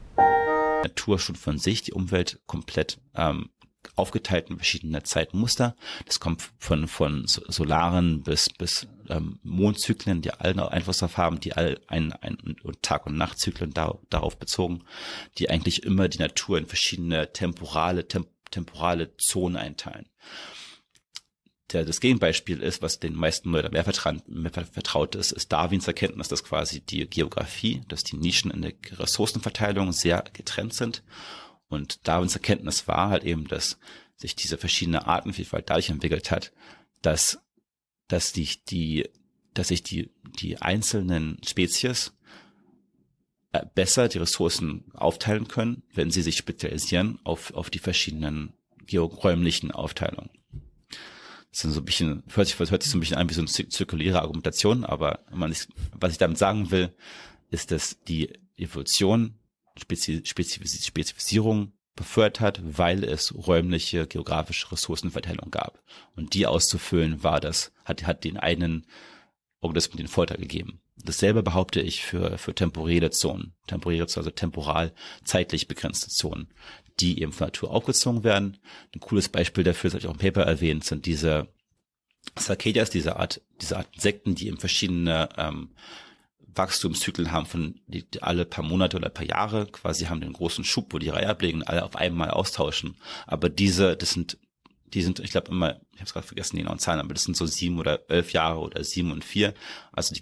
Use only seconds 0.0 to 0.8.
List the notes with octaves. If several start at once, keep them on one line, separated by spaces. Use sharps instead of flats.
A#4 G5
D#4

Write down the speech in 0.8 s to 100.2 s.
Natur schon von sich, die Umwelt komplett ähm, aufgeteilt in verschiedene Zeitmuster. Das kommt von, von Solaren bis, bis ähm, Mondzyklen, die alle Einfluss darauf haben, die all ein, ein Tag- und Nachtzyklen da, darauf bezogen, die eigentlich immer die Natur in verschiedene temporale, temp temporale Zonen einteilen der, das Gegenbeispiel ist, was den meisten Leuten mehr, vertraut, mehr vertraut ist, ist Darwins Erkenntnis, dass quasi die Geografie, dass die Nischen in der Ressourcenverteilung sehr getrennt sind. Und Darwins Erkenntnis war halt eben, dass sich diese verschiedene Artenvielfalt dadurch entwickelt hat, dass, dass die, die, dass sich die, die einzelnen Spezies äh, besser die Ressourcen aufteilen können, wenn sie sich spezialisieren auf, auf die verschiedenen georäumlichen Aufteilungen. Das ist so ein bisschen, hört sich, hört sich so ein bisschen an wie so eine zirkuläre Argumentation, aber man ist, was ich damit sagen will, ist, dass die Evolution Spezi Spezifizierung befördert hat, weil es räumliche geografische Ressourcenverteilung gab. Und die auszufüllen war das, hat, hat den einen Organismen den Vorteil gegeben. Dasselbe behaupte ich für, für temporäre Zonen. Temporäre, also temporal zeitlich begrenzte Zonen die eben von Natur aufgezogen werden. Ein cooles Beispiel dafür, das habe ich auch im Paper erwähnt, sind diese Sarkadias, diese Art, diese Art Insekten, die eben verschiedene ähm, Wachstumszyklen haben von die, die alle paar Monate oder paar Jahre, quasi haben den großen Schub, wo die Reihe ablegen, alle auf einmal austauschen. Aber diese, das sind, die sind, ich glaube immer, ich habe es gerade vergessen, die genauen Zahlen, aber das sind so sieben oder elf Jahre oder sieben und vier, also die